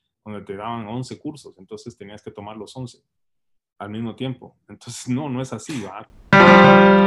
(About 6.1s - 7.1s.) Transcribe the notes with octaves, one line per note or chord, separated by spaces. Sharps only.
G3
F3
G3
G3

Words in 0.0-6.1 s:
donde te daban 11 cursos, entonces tenías que tomar los 11 al mismo tiempo. Entonces, no, no es así, ¿va?